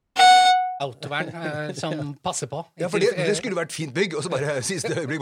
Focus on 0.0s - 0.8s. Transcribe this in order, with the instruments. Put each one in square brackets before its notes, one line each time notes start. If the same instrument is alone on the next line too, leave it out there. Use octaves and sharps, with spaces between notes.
[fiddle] F#5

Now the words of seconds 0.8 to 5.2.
autovern eh, som passer på. Ja, for det, det skulle vært fint bygg, og så bare siste øyeblikk